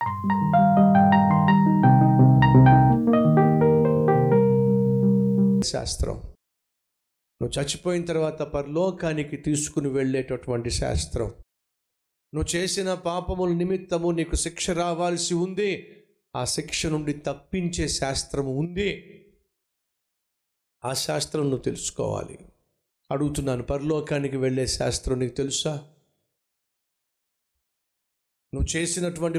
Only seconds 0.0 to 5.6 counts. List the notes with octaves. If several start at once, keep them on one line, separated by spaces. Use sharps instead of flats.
A#5
G2 C6
G3
A#5
D#3
F5
G3
G3 D#5
G2 G5
G3 A#5
D#3 C6
G3 A#5
D#4
C3 G5
D#4
C3
C2
A#5
C3
G5
D#4
A#3
A#3
D#5
D#3
G4
A#3
F2 A#4
A#3
C5
D#3
G4
C3
G3 A#4
C3
G3
C3
G3
G3
G3